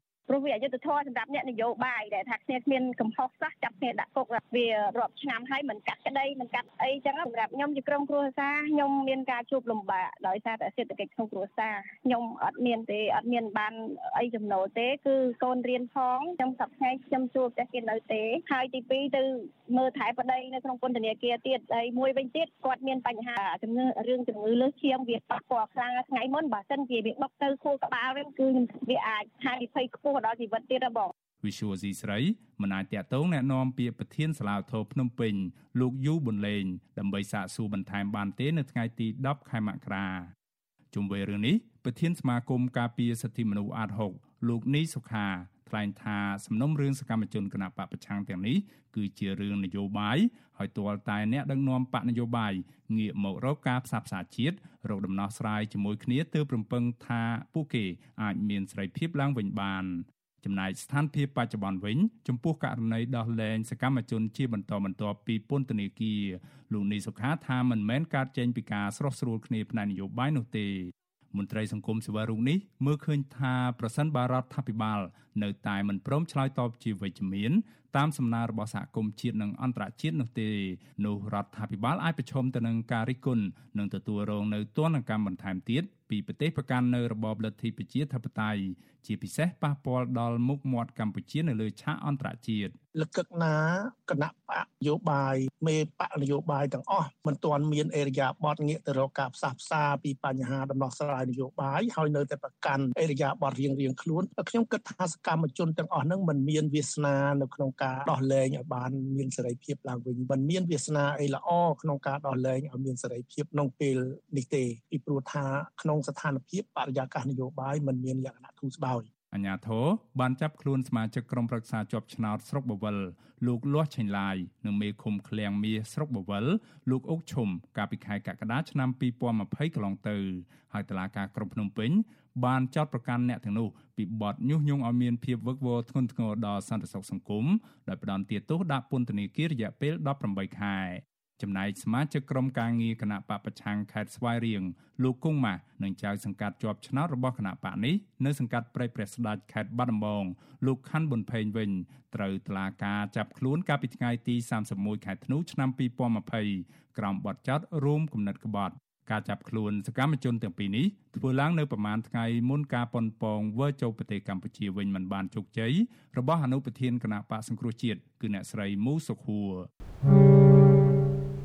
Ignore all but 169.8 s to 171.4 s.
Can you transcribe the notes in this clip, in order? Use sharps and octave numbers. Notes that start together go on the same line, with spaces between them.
C#3 G3